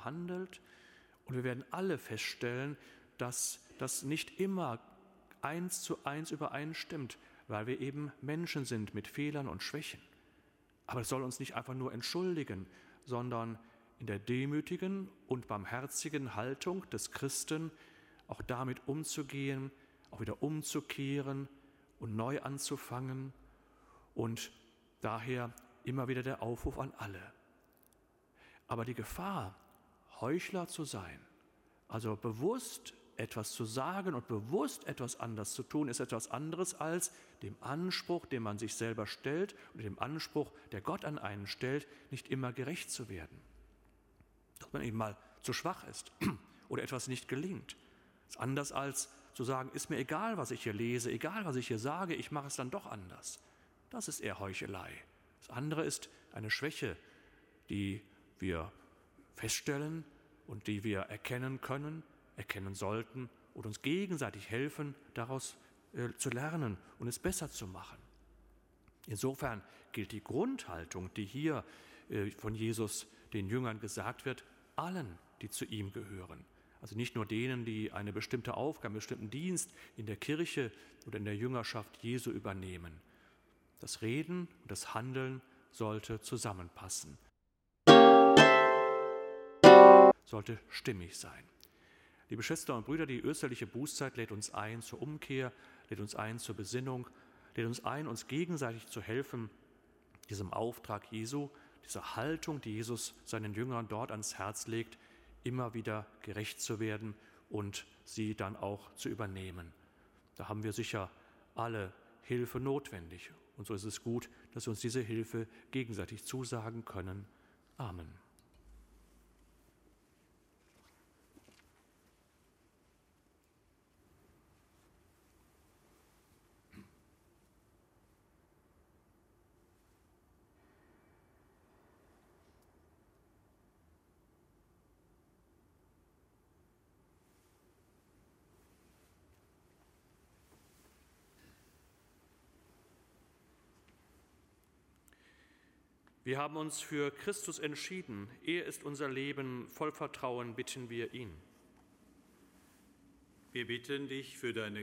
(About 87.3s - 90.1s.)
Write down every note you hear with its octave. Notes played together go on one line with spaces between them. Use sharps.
A#3 C#4 G4 C#5
A4 C5 E5
G3 C4 F#4